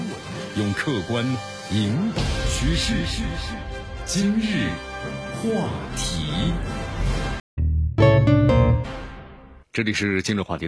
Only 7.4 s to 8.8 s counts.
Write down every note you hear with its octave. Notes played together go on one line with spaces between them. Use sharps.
D#1
C2 A2 C#3 E4 A4 C#5
D4
D#1 B1 A#2 C5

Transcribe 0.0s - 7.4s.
用客观引导趋势。今日话题，